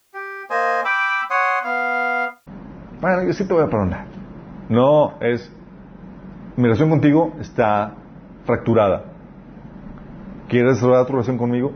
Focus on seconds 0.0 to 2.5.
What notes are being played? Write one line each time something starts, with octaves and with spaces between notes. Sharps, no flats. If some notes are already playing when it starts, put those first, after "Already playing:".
G4
A#3 C5 D#5 G#5
G5 B5 D6 E6
C#5 F#5 C6 D#6
B3 F5